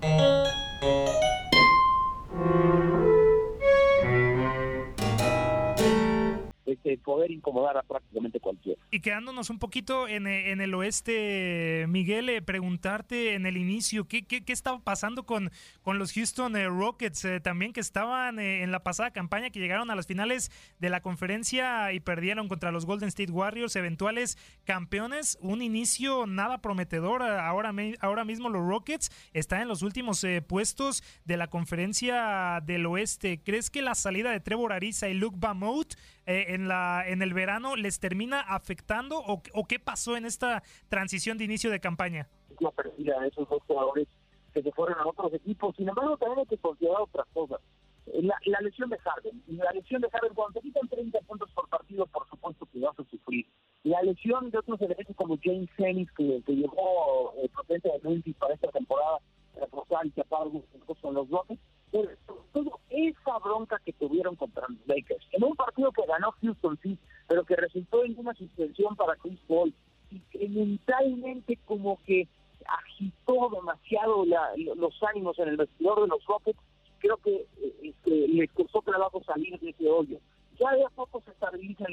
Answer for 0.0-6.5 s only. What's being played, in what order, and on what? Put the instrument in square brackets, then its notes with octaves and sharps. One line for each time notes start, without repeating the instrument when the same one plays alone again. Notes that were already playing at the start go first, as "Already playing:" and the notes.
[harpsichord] D#3
C#4
G#5
C#3
D#5
F#5
[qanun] C6
[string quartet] E3 F3 F#4
A4 B4
[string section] C#5
B2
C3
[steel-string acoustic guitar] A2 A#3
G2 B2 D#3 E4 D#5 G#5
E3 G3 A3 G4 A#4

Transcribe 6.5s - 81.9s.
este, poder incomodar a prácticamente cualquiera. Y quedándonos un poquito en, eh, en el oeste, Miguel, eh, preguntarte en el inicio, ¿qué, qué, qué estaba pasando con, con los Houston eh, Rockets? eh, también que estaban en la pasada campaña, que llegaron a las finales de la conferencia y perdieron contra los Golden State Warriors, eventuales campeones. Un inicio nada prometedor. Ahora, ahora mismo los Rockets están en los últimos puestos de la conferencia del oeste. ¿Crees que la salida de Trevor Ariza y Luke Bamout eh, en, la, en el verano les termina afectando o, o qué pasó en esta transición de inicio de campaña? no perdida a esos dos jugadores que se fueron a otros equipos. Sin embargo, también hay que considerar otras cosas. Eh, La, la lesión de Harden. La lesión de Harden, cuando quitan 30 puntos por partido, por supuesto que vas a sufrir. La lesión de otros elementos como James Ennis, que, que llegó eh, procedente de Memphis para esta temporada, reforzar y tapar algunos con los Rockets. Sobre todo esa bronca que tuvieron contra los Lakers. En un partido que ganó Houston, sí, pero que resultó en una suspensión para Chris Paul y que mentalmente como que agitó demasiado la- los ánimos en el vestidor de los Rockets, creo que eh, este, les costó trabajo salir de ese hoyo. Ya de a poco se estabilizan